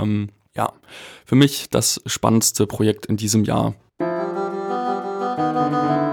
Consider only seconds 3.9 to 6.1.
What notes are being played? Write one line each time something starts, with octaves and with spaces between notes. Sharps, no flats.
F3 E4
G3
G3
G3
B3
G3
G3
B3
D#3 B3
B3
D3
B3
D3 E4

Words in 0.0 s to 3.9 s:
Ähm, ja, für mich das spannendste Projekt in diesem Jahr.